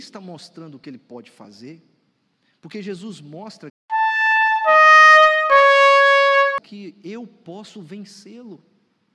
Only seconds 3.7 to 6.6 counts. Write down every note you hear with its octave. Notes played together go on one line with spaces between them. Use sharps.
A5
D#5
C#5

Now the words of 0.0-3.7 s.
está mostrando o que ele pode fazer, porque Jesus mostra